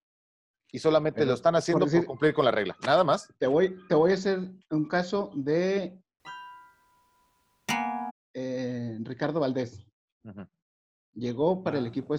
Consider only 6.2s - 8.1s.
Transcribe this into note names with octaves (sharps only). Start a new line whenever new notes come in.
B5 F6 G6
A#3 B3 F#5 G#5